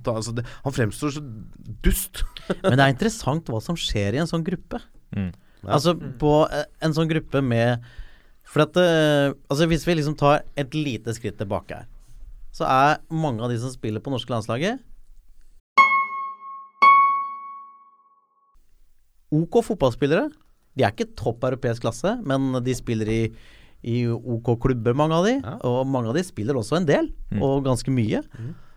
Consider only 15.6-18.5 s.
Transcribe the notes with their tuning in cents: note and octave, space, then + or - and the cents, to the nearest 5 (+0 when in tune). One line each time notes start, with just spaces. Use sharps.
C#6 -30
C#6 +0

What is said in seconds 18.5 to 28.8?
OK fotballspillere. De er ikke topp europeisk klasse, men de spiller i, i OK klubber, mange av de. Og mange av de spiller også en del, og ganske mye.